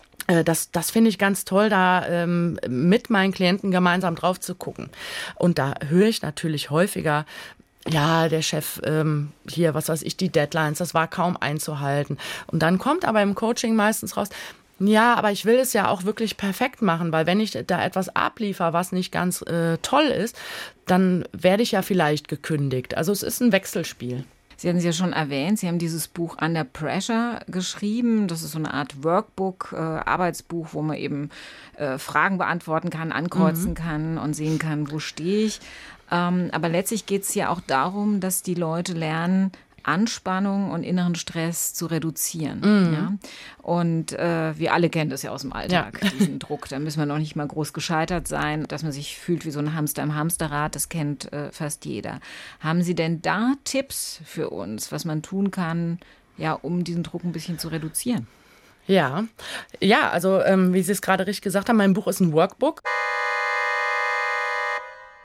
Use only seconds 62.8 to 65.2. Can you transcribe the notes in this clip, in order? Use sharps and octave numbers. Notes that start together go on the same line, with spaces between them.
B4 C5 D5 D#5 G#5